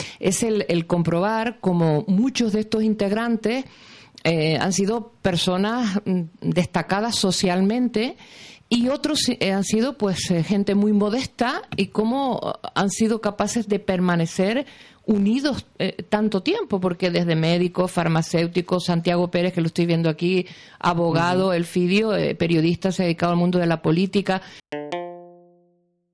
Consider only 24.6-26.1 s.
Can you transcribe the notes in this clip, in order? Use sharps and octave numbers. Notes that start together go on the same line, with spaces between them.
D3
F3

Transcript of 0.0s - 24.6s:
es el, el comprobar como muchos de estos integrantes eh, han sido personas mm, destacadas socialmente y otros eh, han sido pues eh, gente muy modesta y cómo han sido capaces de permanecer unidos eh, tanto tiempo porque desde médicos, farmacéuticos, Santiago Pérez que lo estoy viendo aquí, abogado, Elfidio, eh, periodista, se ha dedicado al mundo de la política,